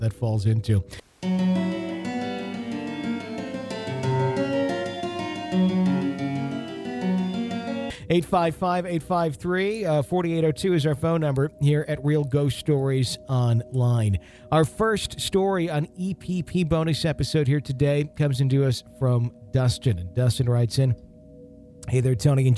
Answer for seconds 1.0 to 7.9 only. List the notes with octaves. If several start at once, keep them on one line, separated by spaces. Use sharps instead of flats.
F#3
F#3
E4
F#3
A#2
B3
G3
A#2
A#3
D3
D#4
A#3
A3
C4
C4
A3
C3
C3
C#4
C#4
A#4
F4
F4
F4
D#4
D#4
F#3
F#3
C#3
C#3
C#3
A#3
E4
G4
B3
F#3
F4
A#3
A#3
C#4